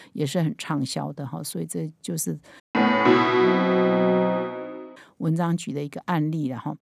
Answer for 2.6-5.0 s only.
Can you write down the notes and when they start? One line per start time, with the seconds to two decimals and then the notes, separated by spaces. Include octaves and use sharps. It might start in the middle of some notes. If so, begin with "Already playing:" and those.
2.75 A2 B3 C#4
3.05 B2 E4
3.41 F#3 C4 D#4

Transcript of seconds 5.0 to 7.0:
文章举的一个案例了哈。